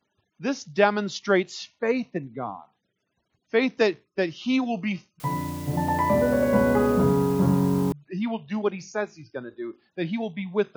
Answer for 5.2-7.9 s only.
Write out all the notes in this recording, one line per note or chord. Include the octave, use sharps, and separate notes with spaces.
F2 D3 B5
F2 D3
A5
A5
B5
C#2 B2 D5
B4
C#5
C#5
C#2 B2 B4
G#4
F#2 C#3
F#2 C#3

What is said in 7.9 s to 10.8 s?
he will do what he says he's going to do, that he will be with